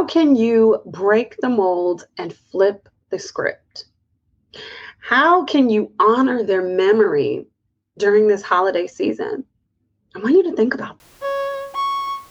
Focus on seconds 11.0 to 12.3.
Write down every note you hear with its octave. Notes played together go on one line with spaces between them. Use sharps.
C#5
C#6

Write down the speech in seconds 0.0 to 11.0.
can you break the mold and flip the script. How can you honor their memory during this holiday season? I want you to think about